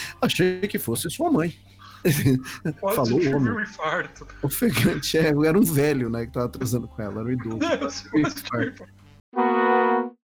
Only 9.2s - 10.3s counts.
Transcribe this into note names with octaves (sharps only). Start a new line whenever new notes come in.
A#3 B3 F#4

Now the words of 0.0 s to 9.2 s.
Achei que fosse sua mãe. Pode Falou ter homem. um infarto. Ofegante, é, era um velho, né, que tava transando com ela, era um idoso. Deus, infarto.